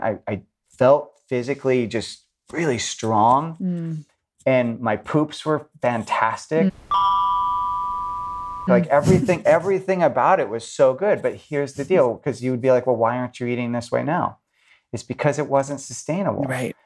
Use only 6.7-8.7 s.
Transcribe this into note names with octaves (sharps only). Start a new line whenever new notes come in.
B5 D6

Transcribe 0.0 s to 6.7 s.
I, I felt physically just really strong Mm. and my poops were fantastic Mm.